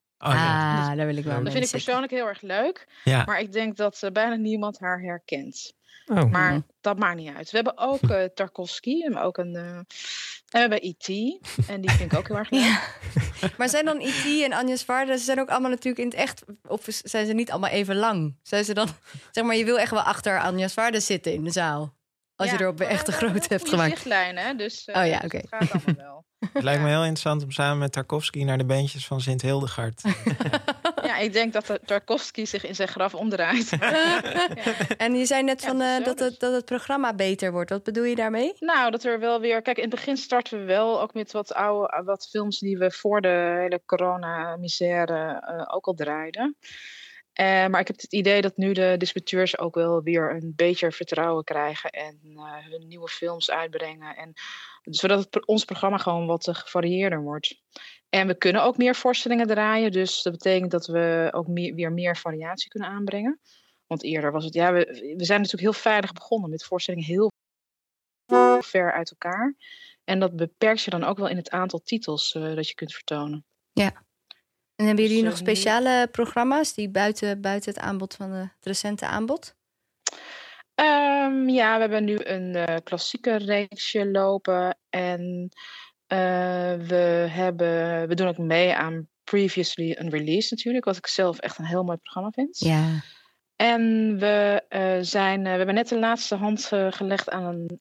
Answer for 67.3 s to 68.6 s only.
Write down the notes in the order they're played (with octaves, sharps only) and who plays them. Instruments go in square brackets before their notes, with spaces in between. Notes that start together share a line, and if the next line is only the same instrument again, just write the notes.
[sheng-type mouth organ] B3 [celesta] F#4 B5